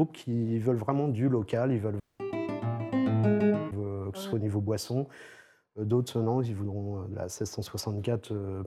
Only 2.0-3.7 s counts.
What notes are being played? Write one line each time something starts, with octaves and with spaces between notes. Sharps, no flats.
G4
E4
D4
A#2
E4
C4
A2
G#3
G#3
D#3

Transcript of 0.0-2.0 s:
groupes qui veulent vraiment du local. Ils veulent